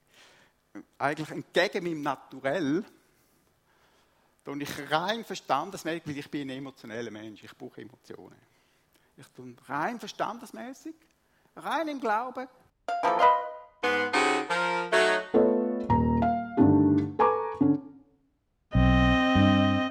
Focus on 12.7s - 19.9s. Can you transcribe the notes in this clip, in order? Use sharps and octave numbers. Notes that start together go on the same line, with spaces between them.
F5
E3 F3 A#3 A4
B4 D#5 F5 C6
G#2 B3 C6
C#3 D#4 F#4 G4 A4 C5
F3 A#4
F#3 A3 D#4
A3 B3 F4 A4 C#5 D#5
D#1 A#5
F5
G2 D3 D#3 A3 D4 G4
A4 B4 G#5 A#5 C#6 D6
D3 C#4
B1 C4 D#5
G2